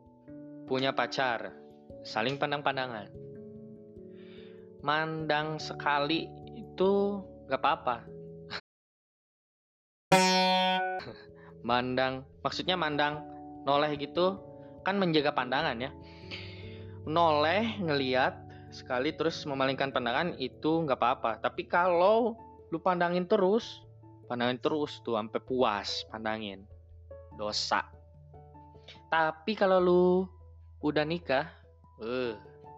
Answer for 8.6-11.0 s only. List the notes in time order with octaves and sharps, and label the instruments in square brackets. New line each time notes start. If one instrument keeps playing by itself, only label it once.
[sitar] F#3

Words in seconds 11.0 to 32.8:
mandang maksudnya mandang noleh gitu kan menjaga pandangan ya noleh ngeliat sekali terus memalingkan pandangan itu nggak apa-apa tapi kalau lu pandangin terus pandangin terus tuh sampai puas pandangin dosa tapi kalau lu udah nikah eh